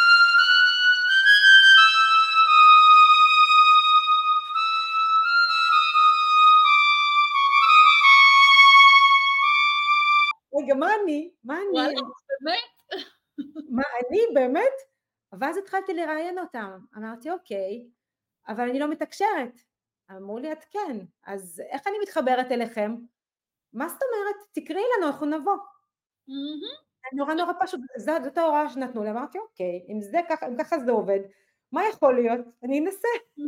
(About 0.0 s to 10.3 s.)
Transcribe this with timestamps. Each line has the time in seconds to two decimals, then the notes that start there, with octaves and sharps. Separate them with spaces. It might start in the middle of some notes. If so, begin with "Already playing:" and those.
Already playing: F6
0.37 F#6
1.08 G6
1.25 G#6
1.42 G6
1.60 G6
1.77 E6
2.47 D#6
4.54 E6
5.24 F6
5.48 E6
5.71 D#6
5.94 D#6
6.64 D6
7.33 C#6
7.51 D6
7.61 E6
7.67 D#6
7.85 D6
8.03 C#6
9.42 D6